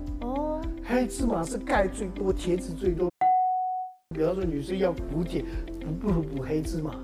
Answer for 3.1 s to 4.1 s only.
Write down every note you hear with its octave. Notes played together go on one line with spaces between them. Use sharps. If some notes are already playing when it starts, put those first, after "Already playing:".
F#5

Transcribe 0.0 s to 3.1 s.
哦，黑芝麻是钙最多、铁质最多。